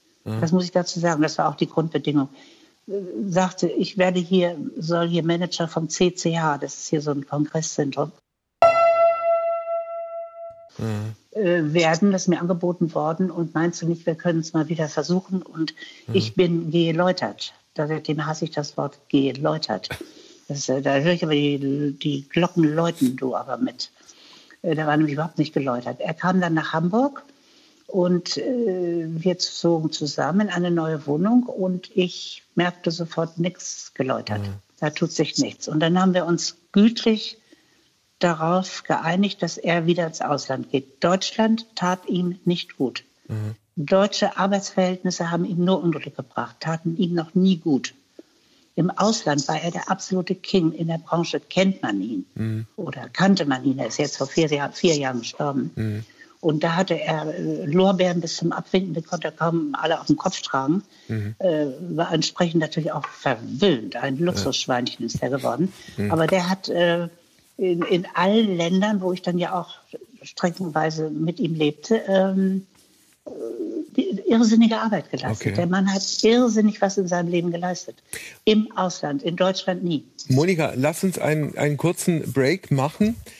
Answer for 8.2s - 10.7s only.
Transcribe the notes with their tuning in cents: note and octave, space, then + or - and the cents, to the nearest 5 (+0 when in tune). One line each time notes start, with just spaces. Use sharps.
E5 +30